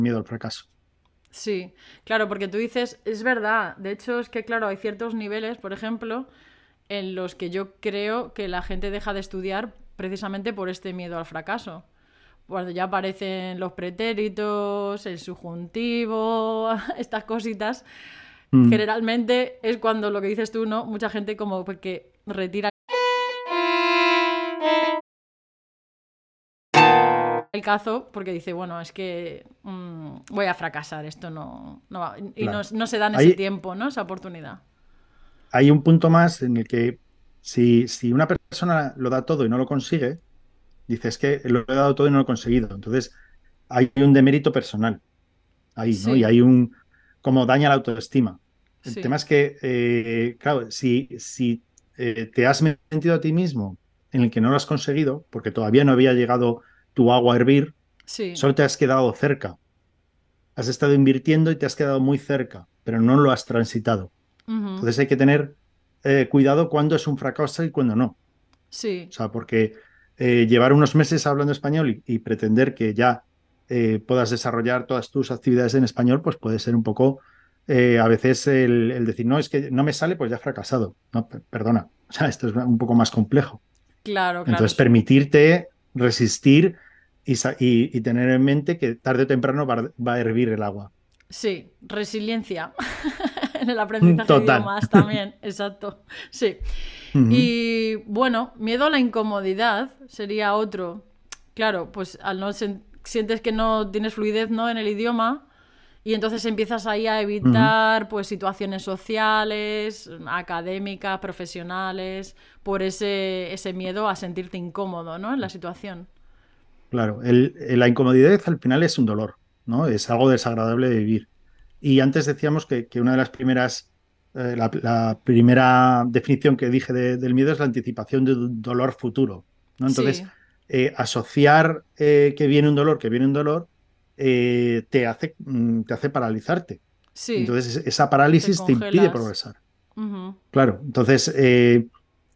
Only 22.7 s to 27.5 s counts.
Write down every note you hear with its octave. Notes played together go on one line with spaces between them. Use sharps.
B4
E4 F4
D#4 E4
A#2 D#3 A#3 B3 G#5 A5